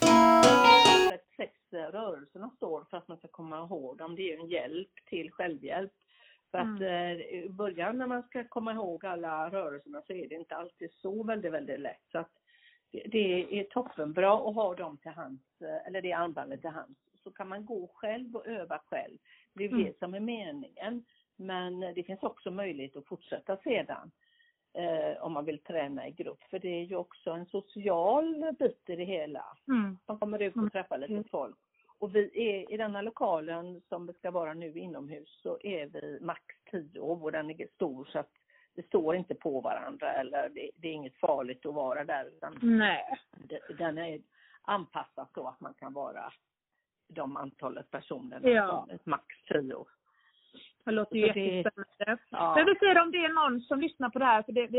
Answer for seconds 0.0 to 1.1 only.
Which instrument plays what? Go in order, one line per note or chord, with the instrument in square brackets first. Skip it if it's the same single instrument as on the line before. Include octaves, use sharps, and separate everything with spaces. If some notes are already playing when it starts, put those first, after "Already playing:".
[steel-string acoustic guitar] A#3 E4
B3 C#4
[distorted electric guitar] A#4
[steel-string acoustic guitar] F#4 G#4